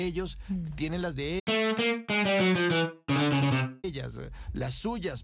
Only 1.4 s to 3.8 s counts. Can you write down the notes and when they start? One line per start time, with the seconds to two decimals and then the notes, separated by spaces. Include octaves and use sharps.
1.48 A3
1.79 A#3
2.10 G#3
2.25 G3
2.40 F#3
2.55 F3
2.70 E3
3.09 C#3
3.16 D3
3.32 C#3
3.42 C#3
3.52 C3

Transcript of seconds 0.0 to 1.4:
ellos tienen las de